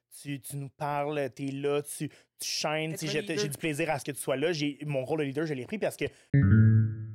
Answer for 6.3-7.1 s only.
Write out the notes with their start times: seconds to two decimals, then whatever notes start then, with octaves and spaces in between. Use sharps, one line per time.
6.34 C#3
6.42 G2
6.51 A2